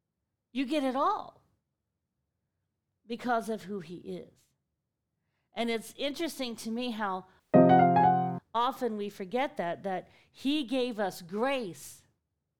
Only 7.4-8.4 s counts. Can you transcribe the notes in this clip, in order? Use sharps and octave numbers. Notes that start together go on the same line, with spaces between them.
C3 F3 C4 D#5
F#5
F5
G#5
F#5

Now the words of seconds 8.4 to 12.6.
often we forget that that he gave us grace